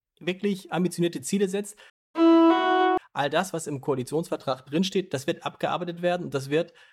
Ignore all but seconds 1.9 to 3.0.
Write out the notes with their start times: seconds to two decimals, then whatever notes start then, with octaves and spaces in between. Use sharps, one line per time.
2.15 E4
2.50 F#4